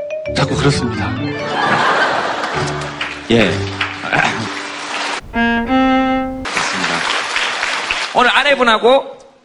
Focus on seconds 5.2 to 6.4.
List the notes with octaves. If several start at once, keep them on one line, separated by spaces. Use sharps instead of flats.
A#3
C4